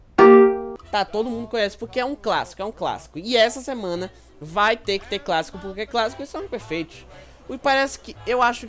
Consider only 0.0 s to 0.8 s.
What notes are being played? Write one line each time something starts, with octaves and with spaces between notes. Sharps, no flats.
A#3 G4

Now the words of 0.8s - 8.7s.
Tá, todo mundo conhece, porque é um clássico, é um clássico. E essa semana vai ter que ter clássico, porque clássicos são perfeitos. E parece que, eu acho